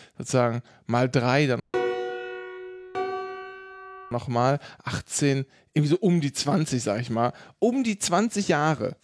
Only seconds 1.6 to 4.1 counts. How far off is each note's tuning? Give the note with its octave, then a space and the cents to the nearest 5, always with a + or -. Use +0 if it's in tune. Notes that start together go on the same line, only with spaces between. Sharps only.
F#4 +0 B4 -45
G4 -40 F#5 +0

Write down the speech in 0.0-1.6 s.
sozusagen mal drei, dann